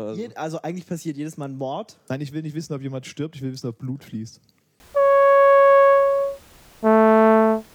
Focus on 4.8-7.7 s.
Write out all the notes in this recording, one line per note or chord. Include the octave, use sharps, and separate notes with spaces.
C#5
A3